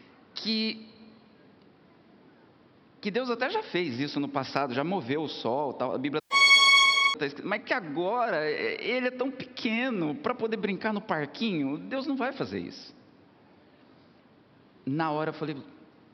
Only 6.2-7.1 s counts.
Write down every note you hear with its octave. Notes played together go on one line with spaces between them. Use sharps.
C#6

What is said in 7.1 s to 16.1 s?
está escrita, mas que agora é, ele é tão pequeno para poder brincar no parquinho, Deus não vai fazer isso. Na hora eu falei,